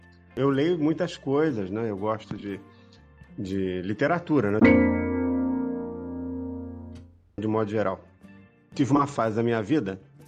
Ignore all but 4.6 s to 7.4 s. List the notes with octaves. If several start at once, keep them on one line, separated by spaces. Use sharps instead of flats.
F2 A#3 D4 C5 B6 C#7